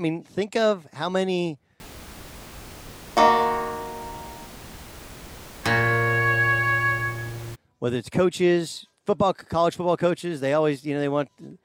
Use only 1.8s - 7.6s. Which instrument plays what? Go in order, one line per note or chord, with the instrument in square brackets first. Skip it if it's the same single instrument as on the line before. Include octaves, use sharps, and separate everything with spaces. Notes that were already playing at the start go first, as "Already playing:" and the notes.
[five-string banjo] D#3 A#3 F#4
[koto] A#2 [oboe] C#5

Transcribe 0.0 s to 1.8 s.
I mean, think of how many,